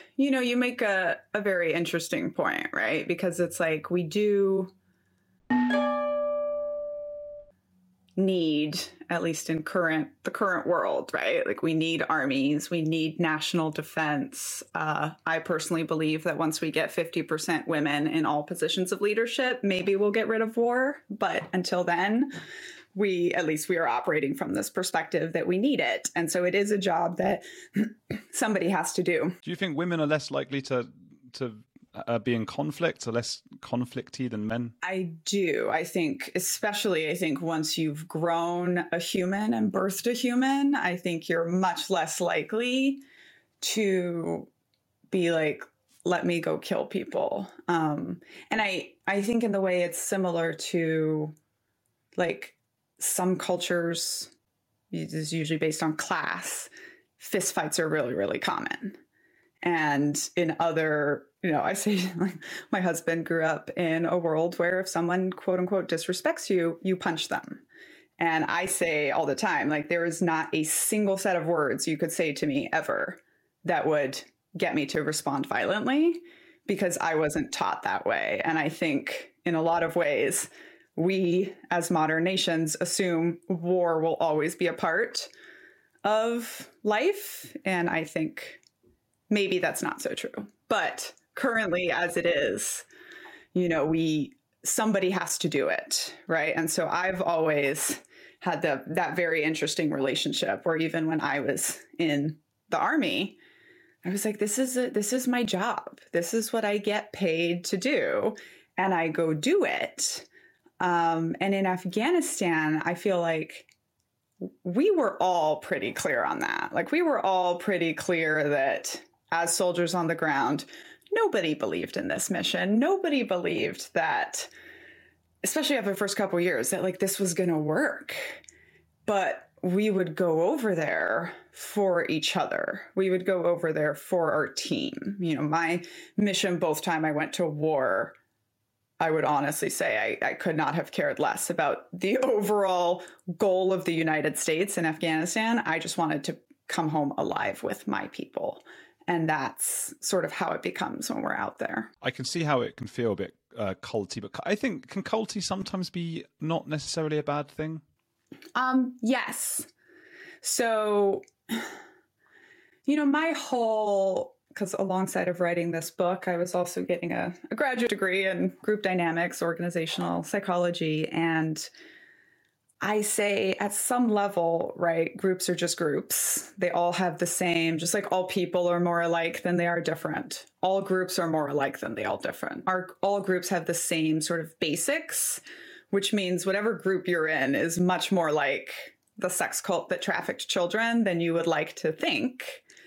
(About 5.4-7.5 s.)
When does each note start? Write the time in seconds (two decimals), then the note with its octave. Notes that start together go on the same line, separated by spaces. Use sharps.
5.50 B3
5.70 D5 G#5